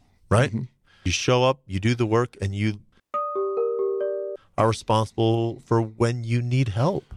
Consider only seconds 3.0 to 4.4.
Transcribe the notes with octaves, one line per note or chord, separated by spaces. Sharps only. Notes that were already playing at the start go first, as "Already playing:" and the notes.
D5 D#6
G4
A#4
G4
D5